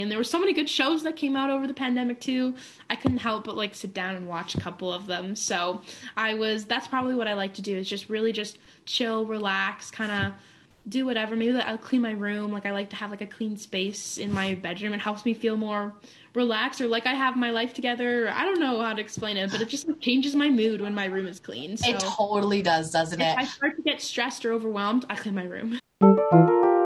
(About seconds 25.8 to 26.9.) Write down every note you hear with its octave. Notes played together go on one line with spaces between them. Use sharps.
G3 A4
D5
E3 F4
A#4
G4